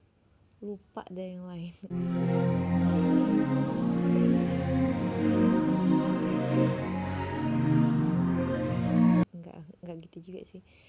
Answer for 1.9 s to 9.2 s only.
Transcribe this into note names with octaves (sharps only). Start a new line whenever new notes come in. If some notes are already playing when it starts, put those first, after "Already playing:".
Already playing: C3 F3 C4
A#4
F#2 F3 C4 D#4 C5
A#4
C#3 G#3 C4 D#4 C5
C5
A#2 F3 A#3 C#4
F2 C#3 F3 C4 C#5
C5
G#2 F#3 A#3 D#4 A#4
C5
D#3 F#3 C4 D#4 C5
C5
C3 F#3 A#3 D#4 C5
C5
F#2 C#3 F#3 C#4
A#5
C3 D#3 A#3 D#4
F2 C3 F3 F#5
C5
A#2 F3 A#3 D#4 C5
C#5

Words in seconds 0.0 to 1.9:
lupa ada yang lain.